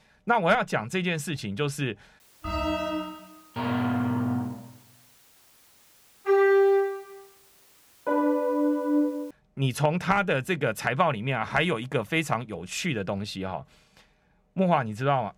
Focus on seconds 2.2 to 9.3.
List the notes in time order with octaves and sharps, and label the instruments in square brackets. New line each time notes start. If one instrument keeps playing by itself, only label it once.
[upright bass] D#2 F#3 [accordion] D#4 [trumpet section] E5 [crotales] D#6
[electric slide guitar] G#2 B2 A#4
[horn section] G4
[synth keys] D4 B4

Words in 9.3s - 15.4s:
你从他的这个财报里面啊，还有一个非常有趣的东西哈。木华，你知道吗？